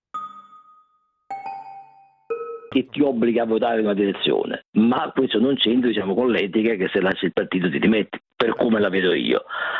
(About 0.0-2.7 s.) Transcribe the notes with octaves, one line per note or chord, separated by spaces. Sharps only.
D#6
G5
A5
A#4